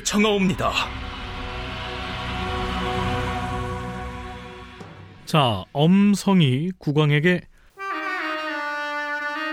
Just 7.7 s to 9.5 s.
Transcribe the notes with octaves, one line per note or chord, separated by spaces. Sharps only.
G4
D#4
G4
F#4
D#4
D#4
D4
D4
D#4